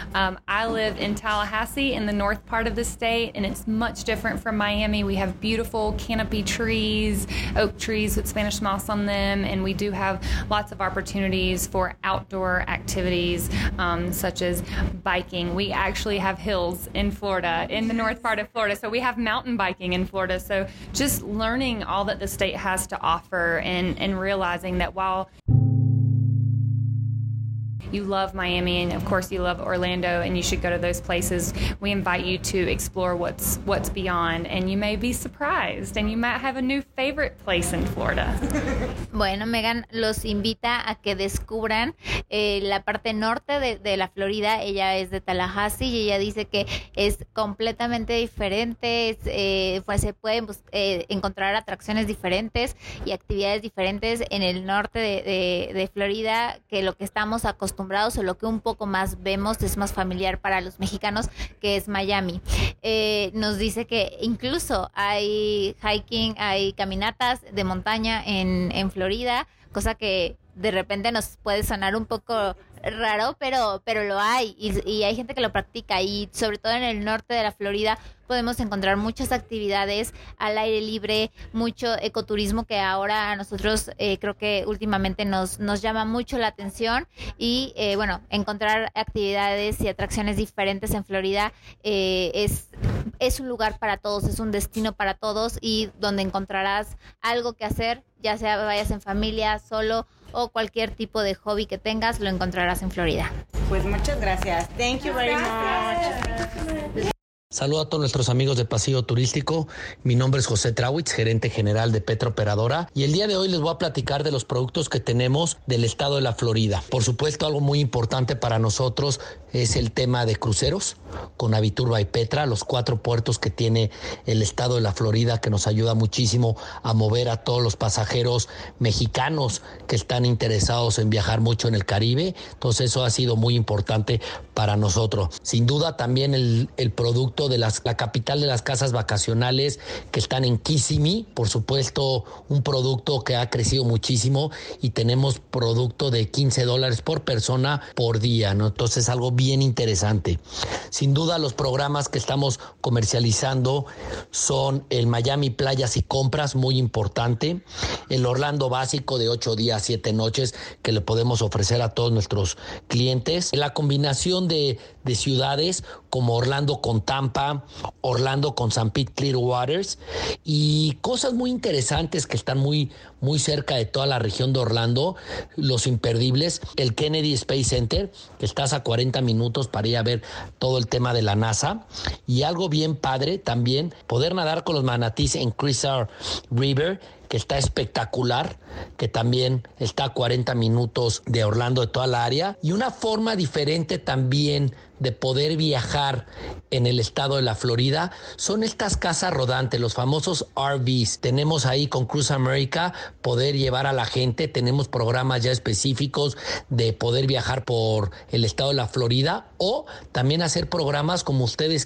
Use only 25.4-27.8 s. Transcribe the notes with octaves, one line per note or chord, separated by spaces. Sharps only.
A2 C#3 C4